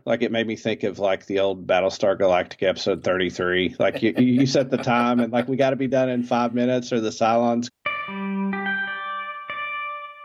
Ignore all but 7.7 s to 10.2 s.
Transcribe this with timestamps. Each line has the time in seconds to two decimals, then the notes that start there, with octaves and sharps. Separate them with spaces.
7.86 D5
8.08 G3
8.53 G4
8.66 G5
8.87 D5
9.50 D5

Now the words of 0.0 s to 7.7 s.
Like it made me think of like the old Battlestar Galactica episode 33 like you, you set the time and like we got to be done in five minutes or the cylons